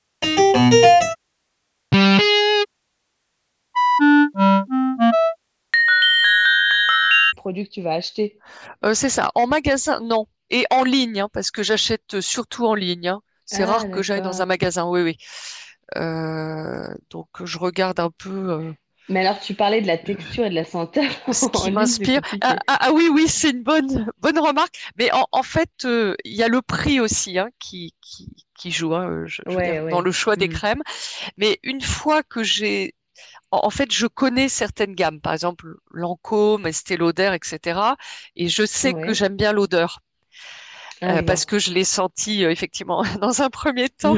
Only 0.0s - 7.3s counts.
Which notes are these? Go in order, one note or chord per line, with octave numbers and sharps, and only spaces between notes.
D#4
G4
B2
A#4
F4
E5
G3
G#4
B5
D4
G3
C4
A#3
E5
A#6
F#6
G7
G#6
G6
G#6
E6
F7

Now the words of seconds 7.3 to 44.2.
produit que tu vas acheter. euh, c'est ça. En magasin, non. Et en ligne, hein, parce que j'achète surtout en ligne. hein. C'est Ah, rare que j'aille dans un magasin. Oui, oui. Euh, donc je regarde un peu euh, Mais alors, tu parlais de la texture et de la senteur. ce qui m'inspire. Ah, ah, ah oui, oui, c'est une bonne, bonne remarque. Mais en, en fait, euh, il y a le prix aussi hein, qui, qui, qui joue. hein, je, je veux Ouais, dire, dans le choix des Hmm. crèmes. Mais une fois que j'ai En en fait, je connais certaines gammes, par exemple Lancôme, Estée Lauder, etc. Et je sais que j'aime bien l'odeur Ah, euh, parce que je l'ai senti euh, effectivement dans un premier temps.